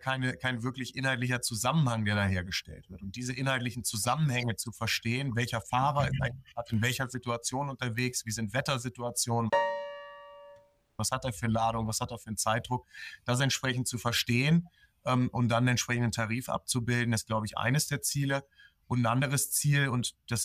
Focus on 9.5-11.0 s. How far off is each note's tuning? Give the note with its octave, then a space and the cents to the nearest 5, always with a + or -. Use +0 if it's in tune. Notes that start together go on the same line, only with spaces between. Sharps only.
D5 -40 A#5 +0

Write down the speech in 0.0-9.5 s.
keine, kein wirklich inhaltlicher Zusammenhang, der da hergestellt wird. Und diese inhaltlichen Zusammenhänge zu verstehen, welcher Fahrer ist eigentlich in welcher Situation unterwegs, wie sind Wettersituationen,